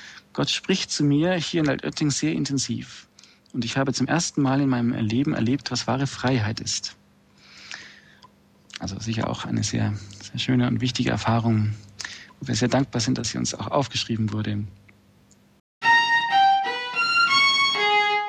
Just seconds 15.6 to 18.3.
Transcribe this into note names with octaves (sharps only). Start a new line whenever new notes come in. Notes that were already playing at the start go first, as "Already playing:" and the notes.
A#5
G5
B4
F6
C#6
G#4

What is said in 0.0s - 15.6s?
Gott spricht zu mir hier in Altötting sehr intensiv. Und ich habe zum ersten Mal in meinem Leben erlebt, was wahre Freiheit ist. Also sicher auch eine sehr, sehr schöne und wichtige Erfahrung, wo wir sehr dankbar sind, dass sie uns auch aufgeschrieben wurde.